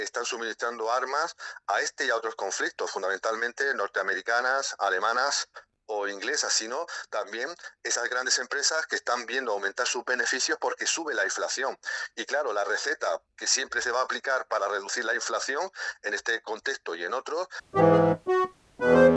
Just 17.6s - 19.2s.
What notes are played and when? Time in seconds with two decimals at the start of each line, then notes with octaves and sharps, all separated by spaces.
17.75 G#2 E3 G4
17.92 G#4
18.28 F#4
18.80 E2 B2 B4
18.94 C5